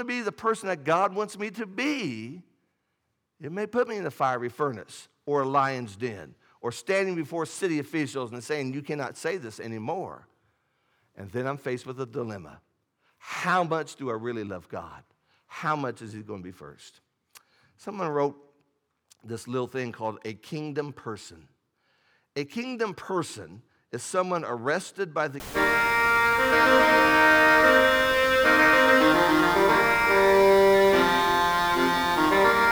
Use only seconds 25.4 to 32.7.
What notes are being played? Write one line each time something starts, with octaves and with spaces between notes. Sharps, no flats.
D#3 G3 A#3
C4
A#3 D#4
C4
A#3 D#4
C4
A#3 D#4
A#3 D#4
C4
C4
D#3
F3
D#3
F3
G3
D#3 G3 A#3
G3
C3 F3
C3 F3
D#3
G3
A#3